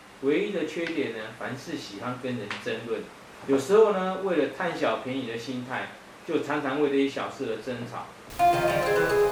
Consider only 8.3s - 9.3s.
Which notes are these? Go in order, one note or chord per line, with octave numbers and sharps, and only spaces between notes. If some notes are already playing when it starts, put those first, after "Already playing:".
F4
D#3 F3 D#5
F3 G3
C4 G#4
E3
G#4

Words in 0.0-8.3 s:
唯一的缺点呢，凡事喜欢跟人争论，有时候呢为了贪小便宜的心态，就常常为这些小事而争吵。